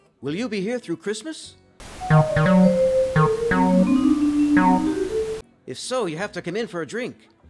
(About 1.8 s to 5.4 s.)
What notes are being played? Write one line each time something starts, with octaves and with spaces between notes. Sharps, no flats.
F#5
D#3 D#5
D5
D#3
F#3 D5
C5
D#3 A4
A#4
F#3 C4
A#3
D4
C4
D#4
D4
D4
D4
F#3 C4
D#4
G4
F#4
A4